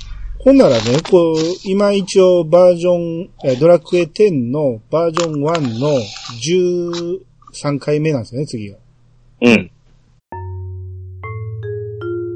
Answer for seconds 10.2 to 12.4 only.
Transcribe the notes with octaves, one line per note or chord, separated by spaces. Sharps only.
F#2
A2
G#4
F4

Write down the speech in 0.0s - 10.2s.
ほんならね、こう、今一応バージョン、えドラクエ10のバージョン1の 13回目なんですよね、次が。うん。